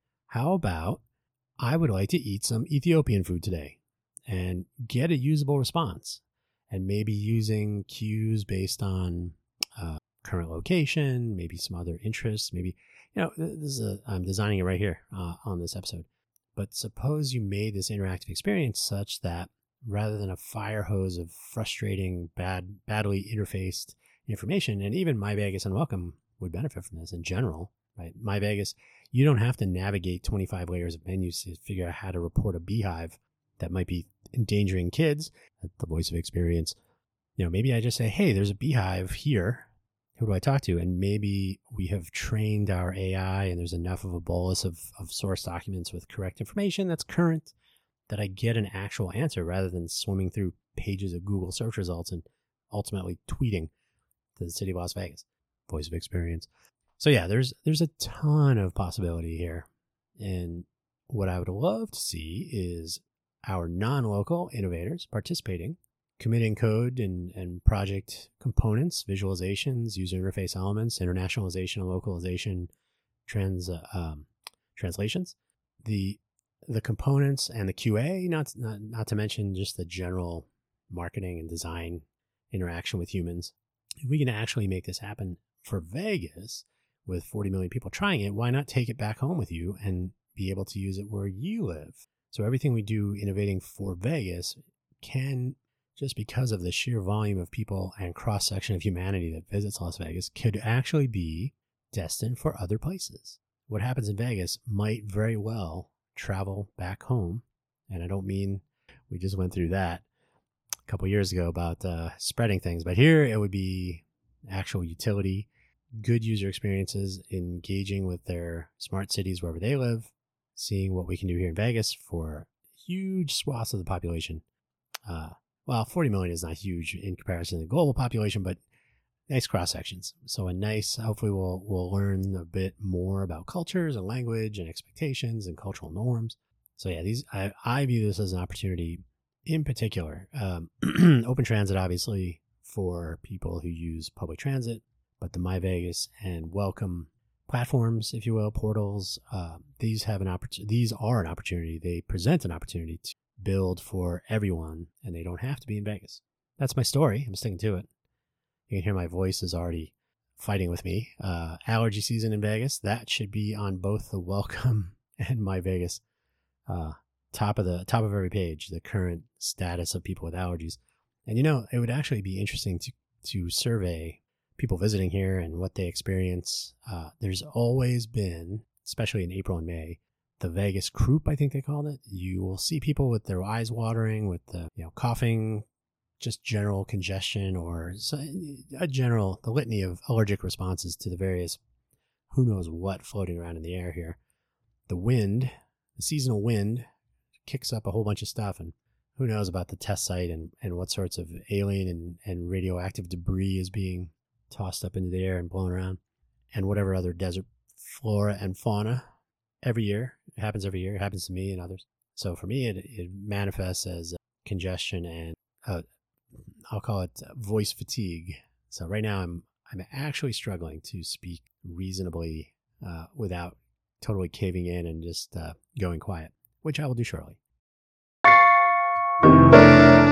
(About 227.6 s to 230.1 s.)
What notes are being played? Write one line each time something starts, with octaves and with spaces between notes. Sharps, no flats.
F5 C#6 A6 C7 C#7
F1 C3 D#3 E3 C#6
A3 D4 A#4 C#5 D5 E5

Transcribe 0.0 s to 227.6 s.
How about I would like to eat some Ethiopian food today and get a usable response and maybe using cues based on uh, current location, maybe some other interests, maybe, you know, this is a, I'm designing it right here uh, on this episode. But suppose you made this interactive experience such that rather than a fire hose of frustrating, bad, badly interfaced information. And even My Vegas Unwelcome would benefit from this in general, right? My Vegas, you don't have to navigate 25 layers of menus to figure out how to report a beehive that might be endangering kids. The voice of experience. You know, maybe I just say, hey, there's a beehive here. Who do I talk to? And maybe we have trained our AI and there's enough of a bolus of, of source documents with correct information that's current that I get an actual answer rather than swimming through pages of Google search results and ultimately tweeting to the city of Las Vegas. Voice of experience. So yeah, there's there's a ton of possibility here. And what I would love to see is our non-local innovators participating, committing code and, and project components, visualizations, user interface elements, internationalization and localization trans uh, um, translations. The the components and the QA, not, not, not to mention just the general marketing and design interaction with humans. If we can actually make this happen for Vegas with 40 million people trying it, why not take it back home with you and be able to use it where you live? So everything we do innovating for Vegas can just because of the sheer volume of people and cross section of humanity that visits Las Vegas could actually be destined for other places. What happens in Vegas might very well travel back home. And I don't mean we just went through that a couple years ago about uh, spreading things, but here it would be actual utility, good user experiences, engaging with their smart cities wherever they live, seeing what we can do here in Vegas for huge swaths of the population. Uh, well, 40 million is not huge in comparison to the global population, but nice cross sections. So a nice, hopefully we'll, we'll learn a bit more about cultures and language and expectations and cultural norms. So yeah, these, I, I view this as an opportunity in particular. Um, open transit, obviously for people who use public transit, but the My Vegas and Welcome platforms, if you will, portals, uh, these have an opportunity. These are an opportunity. They present an opportunity to build for everyone, and they don't have to be in Vegas. That's my story. I'm sticking to it. You can hear my voice is already fighting with me. Uh, allergy season in Vegas, that should be on both the welcome and my Vegas. Uh, top of the top of every page, the current status of people with allergies. And you know, it would actually be interesting to to survey people visiting here and what they experience. Uh, there's always been, especially in April and May, the Vegas croup, I think they called it. You will see people with their eyes watering, with the you know coughing, just general congestion, or a general the litany of allergic responses to the various who knows what floating around in the air here. The wind, the seasonal wind, kicks up a whole bunch of stuff, and who knows about the test site and, and what sorts of alien and, and radioactive debris is being tossed up into the air and blown around, and whatever other desert flora and fauna every year. It happens every year. It happens to me and others. So for me, it, it manifests as congestion and uh, I'll call it voice fatigue. So right now, I'm I'm actually struggling to speak reasonably uh, without totally caving in and just uh, going quiet, which I will do shortly.